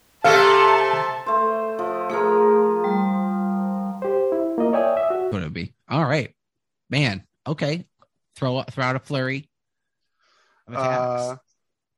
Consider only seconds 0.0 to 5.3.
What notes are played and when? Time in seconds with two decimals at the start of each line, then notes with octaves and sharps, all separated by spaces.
0.24 C3 A3 A4 F5 A5
1.26 A3 C5
1.79 F3
2.10 F3 A3 G#4 A#4
2.84 G3
4.02 G4 C5
4.32 E4
4.58 A#3 F4 D#5
4.73 C#5 D5 E5 G5 G#5 D#6
4.97 E5
5.10 F#4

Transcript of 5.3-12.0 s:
what it would be. All right. Man. Okay. Throw, throw out a flurry. Uh,